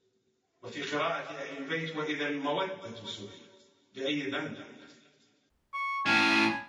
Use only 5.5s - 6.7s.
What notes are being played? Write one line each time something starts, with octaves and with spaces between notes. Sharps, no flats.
C#6
A2 C#4 G#5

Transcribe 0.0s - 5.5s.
وفي قراءة أهل البيت وإذا المودة سئلت. بأي ذنب؟